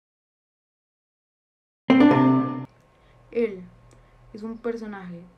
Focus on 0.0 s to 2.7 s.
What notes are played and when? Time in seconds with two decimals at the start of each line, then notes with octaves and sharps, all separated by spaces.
1.90 C4
2.00 D4
2.11 C3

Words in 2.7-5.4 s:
Él es un personaje